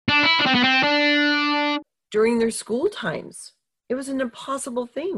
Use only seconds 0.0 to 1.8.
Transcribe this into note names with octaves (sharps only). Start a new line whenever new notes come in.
D4
E4
D4
C4
B3
C4
D4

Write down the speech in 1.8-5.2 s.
during their school times it was an impossible thing.